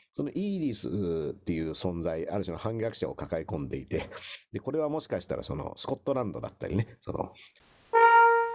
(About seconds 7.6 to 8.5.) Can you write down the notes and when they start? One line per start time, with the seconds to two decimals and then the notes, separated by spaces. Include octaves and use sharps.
7.94 A#4